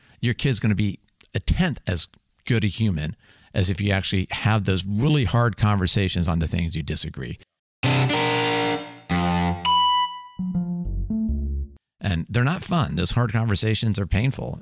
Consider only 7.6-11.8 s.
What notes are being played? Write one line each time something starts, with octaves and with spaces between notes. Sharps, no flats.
C3 D4
D4 A#4
F2
B5
F#3
F3
F#1
A3
C#2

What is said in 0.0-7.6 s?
your kid's going to be a tenth as good a human as if you actually have those really hard conversations on the things you disagree.